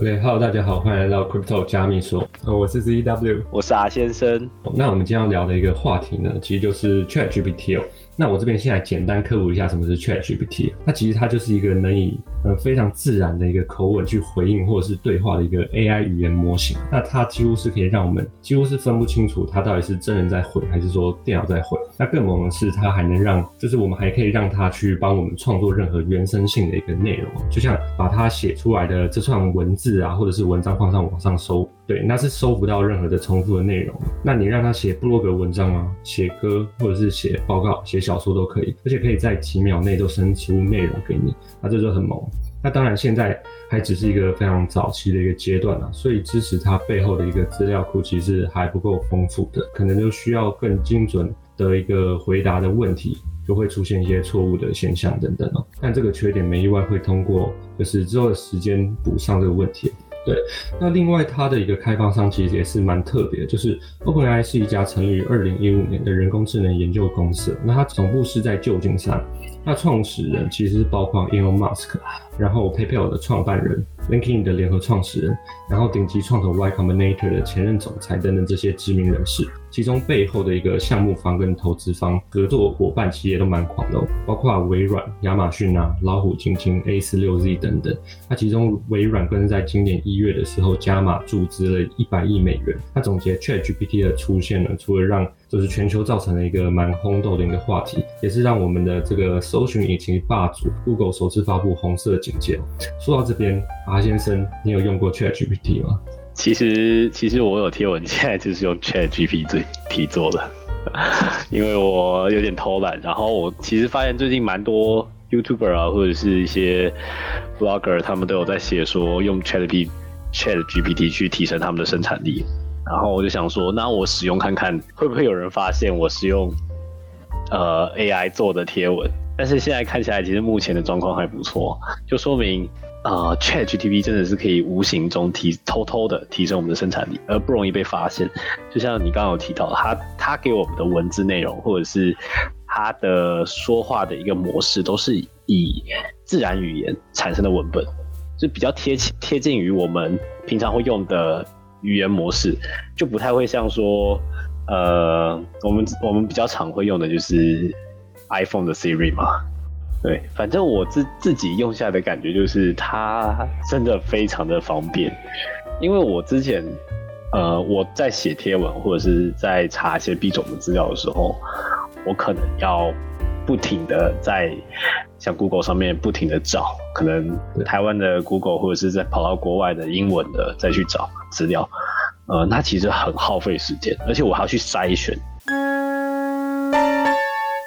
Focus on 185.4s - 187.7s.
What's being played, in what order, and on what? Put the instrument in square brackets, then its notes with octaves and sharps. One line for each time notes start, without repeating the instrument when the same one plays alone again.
[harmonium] C#4 [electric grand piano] G#6
[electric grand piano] D5 A5 A#5
C#5 A5 A6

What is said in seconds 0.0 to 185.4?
OK，Hello，大家好，欢迎来到 Crypto 加密所。呃，我是 ZW，我是阿先生。那我们今天要聊的一个话题呢，其实就是 ChatGPT 哦。那我这边先来简单科普一下什么是 ChatGPT。那其实它就是一个能以 非常自然的一个口吻去回应或者是对话的一个 AI 语言模型。那它几乎是可以让我们几乎是分不清楚它到底是真人在回还是说电脑在回。那更猛的是，它还能让就是我们还可以让它去帮我们创作任何原生性的一个内容，就像把它写出来的这串文字啊，或者是文章放上网上搜，对，那是搜不到任何的重复的内容。那你让它写布洛格文章啊，写歌或者是写报告、写。小说都可以，而且可以在几秒内就生出内容给你，那这就很猛。那当然现在还只是一个非常早期的一个阶段啊，所以支持它背后的一个资料库其实还不够丰富的，可能就需要更精准的一个回答的问题，就会出现一些错误的现象等等哦。但这个缺点没意外会通过就是之后的时间补上这个问题。对，那另外它的一个开发商其实也是蛮特别，就是 OpenAI 是一家成立于二零一五年的人工智能研究公司，那它总部是在旧金山，那创始人其实是包括 Elon Musk，然后 PayPal 的创办人。LinkedIn 的联合创始人，然后顶级创投 Y Combinator 的前任总裁等等这些知名人士，其中背后的一个项目方跟投资方合作伙伴企业都蛮狂的，包括微软、亚马逊啊、老虎基金、A 四六 Z 等等。那其中微软更是在今年一月的时候加码注资了一百亿美元。那总结 ChatGPT 的出现呢，除了让就是全球造成了一个蛮轰动的一个话题，也是让我们的这个搜寻引擎霸主 Google 首次发布红色警戒。说到这边，阿先生，你有用过 ChatGPT 吗？其实，其实我有贴文，现在就是用 ChatGPT 做的，因为我有点偷懒。然后我其实发现最近蛮多 YouTuber 啊，或者是一些 Blogger，他们都有在写说用 ChatGPT ChatGPT 去提升他们的生产力。然后我就想说，那我使用看看会不会有人发现我使用 呃 AI 做的贴文。但是现在看起来，其实目前的状况还不错，就说明 啊 ChatGPT 真的是可以无形中提偷偷的提升我们的生产力，而不容易被发现。就像你刚刚有提到，他他给我们的文字内容，或者是他的说话的一个模式，都是以自然语言产生的文本，就比较贴切贴近于我们平常会用的。语言模式就不太会像说，呃，我们我们比较常会用的就是 iPhone 的 Siri 嘛，对，反正我自自己用下的感觉就是它真的非常的方便，因为我之前，呃，我在写贴文或者是在查一些 B 种的资料的时候，我可能要。不停的在 像 Google 上面不停的找，可能台湾的 Google 或者是在跑到国外的英文的再去找资料，呃，那其实很耗费时间，而且我还要去筛选，